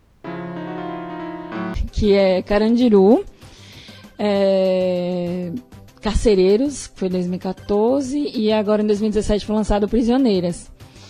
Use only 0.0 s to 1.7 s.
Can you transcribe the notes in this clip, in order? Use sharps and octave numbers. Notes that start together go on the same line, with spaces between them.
C#3 F3 E4
D#4
F#4
F4
E4
D#4
E4
A2 F#3 E4